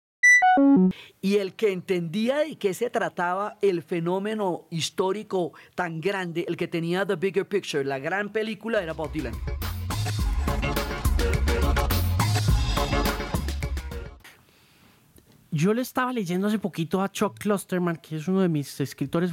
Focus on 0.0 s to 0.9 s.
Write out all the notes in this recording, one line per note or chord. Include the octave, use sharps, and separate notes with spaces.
B6
F#5
C#4
F#3